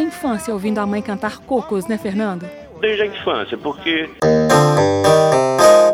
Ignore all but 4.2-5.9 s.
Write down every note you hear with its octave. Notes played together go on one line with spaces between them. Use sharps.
D#2
D3 F3 C4
G2
D#3 G3
C3
F3 G#3 D#4 A#4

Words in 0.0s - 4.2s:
a infância, ouvindo a mãe cantar cocos, né, Fernando? Desde a infância, porque